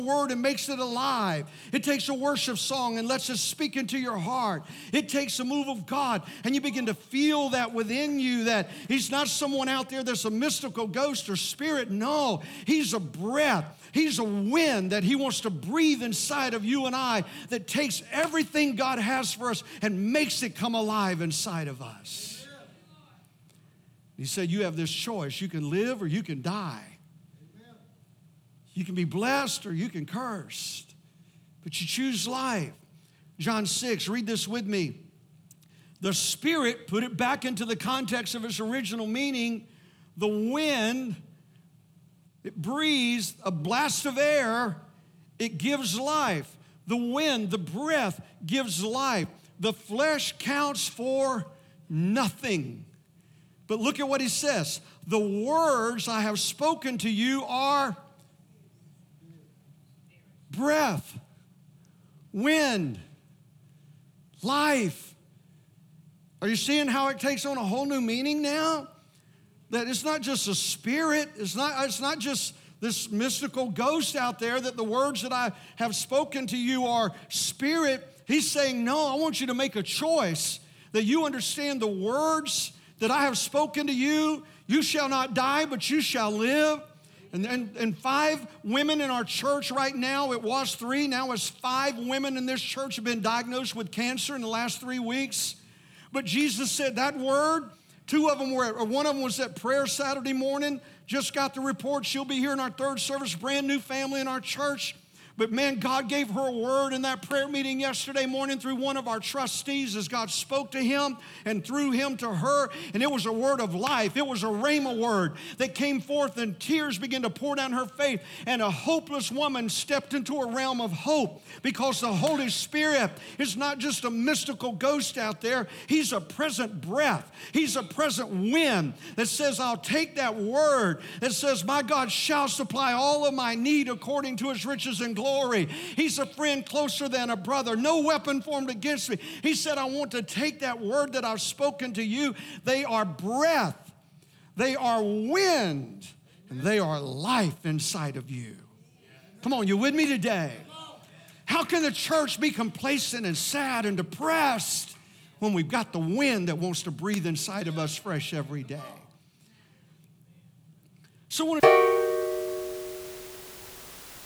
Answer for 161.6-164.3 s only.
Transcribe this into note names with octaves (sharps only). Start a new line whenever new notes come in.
F#4 G4 A#4 D#5 F#5 G5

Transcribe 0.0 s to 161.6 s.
word and makes it alive. It takes a worship song and lets it speak into your heart. It takes a move of God and you begin to feel that within you that He's not someone out there that's a mystical ghost or spirit. No, He's a breath. He's a wind that He wants to breathe inside of you and I that takes everything God has for us and makes it come alive inside of us. He said, You have this choice. You can live or you can die. You can be blessed or you can curse, but you choose life. John 6, read this with me. The Spirit, put it back into the context of its original meaning, the wind, it breathes a blast of air, it gives life. The wind, the breath gives life. The flesh counts for nothing. But look at what he says the words I have spoken to you are breath, wind, life. Are you seeing how it takes on a whole new meaning now? That it's not just a spirit, it's not, it's not just this mystical ghost out there, that the words that I have spoken to you are spirit. He's saying, No, I want you to make a choice that you understand the words that I have spoken to you. You shall not die, but you shall live. And, and, and five women in our church right now, it was three, now it's five women in this church have been diagnosed with cancer in the last three weeks. But Jesus said that word, two of them were, or one of them was at prayer Saturday morning, just got the report. She'll be here in our third service, brand new family in our church. But man, God gave her a word in that prayer meeting yesterday morning through one of our trustees as God spoke to him and through him to her. And it was a word of life. It was a rhema word that came forth and tears began to pour down her face. And a hopeless woman stepped into a realm of hope because the Holy Spirit is not just a mystical ghost out there. He's a present breath. He's a present wind that says, I'll take that word that says, my God shall supply all of my need according to his riches and glory glory. He's a friend closer than a brother. No weapon formed against me. He said, I want to take that word that I've spoken to you. They are breath, they are wind, and they are life inside of you. Come on, you with me today? How can the church be complacent and sad and depressed when we've got the wind that wants to breathe inside of us fresh every day? So, I want